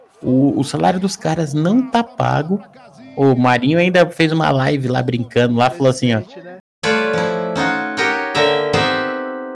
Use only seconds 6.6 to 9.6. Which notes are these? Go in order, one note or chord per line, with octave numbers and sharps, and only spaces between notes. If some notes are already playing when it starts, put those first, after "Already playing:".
G3 A3 F4 B4 C#5 D5
F3 E4
C#4 D#4 F4 F#4
F#4 G4 A#4 C#5 D#5 G5
D3 A#3 E5 G5 A#5
B3 C4 D#4 G4 C5 E5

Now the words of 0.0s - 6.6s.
O, o salário dos caras não tá pago. O Marinho ainda fez uma live lá brincando lá, falou assim, ó.